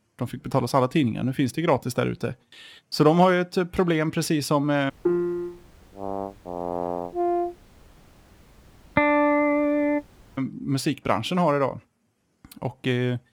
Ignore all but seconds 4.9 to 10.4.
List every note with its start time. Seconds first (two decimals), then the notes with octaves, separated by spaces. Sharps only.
5.05 F3
5.95 G2
6.46 F2
7.15 F4
8.97 D4